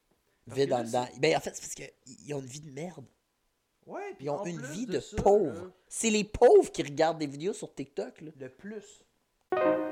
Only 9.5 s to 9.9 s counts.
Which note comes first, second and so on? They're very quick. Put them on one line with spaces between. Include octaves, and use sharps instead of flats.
F#4 D#5 C5 D#4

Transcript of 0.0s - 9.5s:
Parce Vide que en dedans. Ben, en fait, c'est parce qu'ils ont une vie de merde. Ouais, puis Ils ont une vie de, ça, pauvres. là, C'est les pauvres qui regardent des vidéos sur TikTok. Là. le plus.